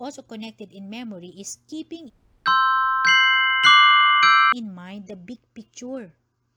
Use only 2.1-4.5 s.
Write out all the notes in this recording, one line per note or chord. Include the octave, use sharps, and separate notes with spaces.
C6 E6 G6
G6 C7 F#7
D6 F#6 C7 F#7
E6 G6 D7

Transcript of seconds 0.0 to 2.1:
also connected in memory, is keeping